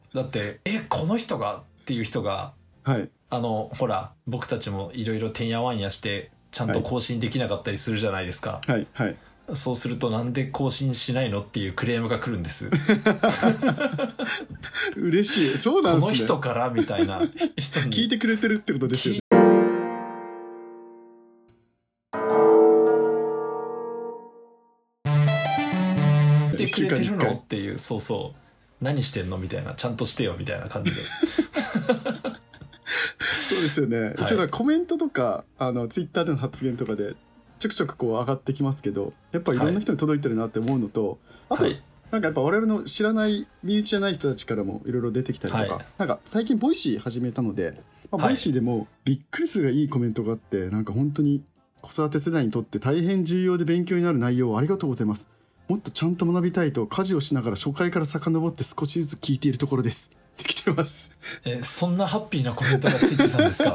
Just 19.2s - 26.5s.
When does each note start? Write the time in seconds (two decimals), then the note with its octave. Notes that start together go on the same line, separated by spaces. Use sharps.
19.32 F3 G3 A3 A#3
22.13 F#2 A2 D#5 B5
22.30 D3 E3 G3 A#3
22.46 F#3
22.86 A#3
25.06 D3
25.27 E5
25.46 G5
25.58 D4
25.73 F#3
25.97 D3